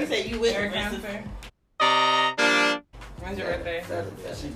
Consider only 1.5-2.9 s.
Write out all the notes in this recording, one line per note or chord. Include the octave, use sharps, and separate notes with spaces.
C3 D5 D#5 A#5
F3 G3 A#3 D4